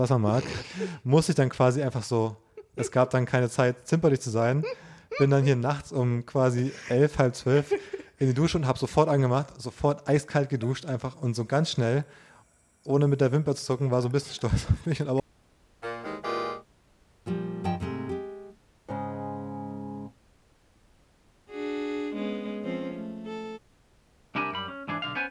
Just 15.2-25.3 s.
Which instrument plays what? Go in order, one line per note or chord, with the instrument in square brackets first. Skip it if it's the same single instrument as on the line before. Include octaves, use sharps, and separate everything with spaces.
[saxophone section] A#2
D#2 D#3 E3 G#3
A#2 E3 G#3 F4 G4
[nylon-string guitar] A#2 F3 G3
G2 F3 G#4 D#5 G5 A5
G#2 C3 G#3 A3
G#3 G4
G#2 C#3 G#3
[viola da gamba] D4 F#4 G#4
G#3 B3 C#4
F3 C4 C#4
A3
A4
[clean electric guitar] C2 D4 E4 G4 A#4 G#5
F#2 G3 B5
C#4
G#2 E3 D4 G#4
B1 D3 F5
B3 C#4 C5 G#5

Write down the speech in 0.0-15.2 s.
Wasser mag, musste ich dann quasi einfach so, es gab dann keine Zeit, zimperlich zu sein, bin dann hier nachts um quasi elf, halb zwölf in die Dusche und habe sofort angemacht, sofort eiskalt geduscht einfach und so ganz schnell, ohne mit der Wimper zu zucken, war so ein bisschen stolz auf mich und aber